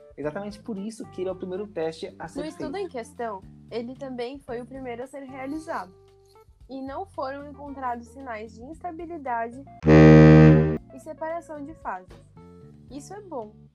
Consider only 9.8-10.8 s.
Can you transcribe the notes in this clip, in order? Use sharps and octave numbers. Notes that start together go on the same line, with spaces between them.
D#2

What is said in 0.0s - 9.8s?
Exatamente por isso que ele é o primeiro teste a ser No feito. estudo em questão, ele também foi o primeiro a ser realizado. E não foram encontrados sinais de instabilidade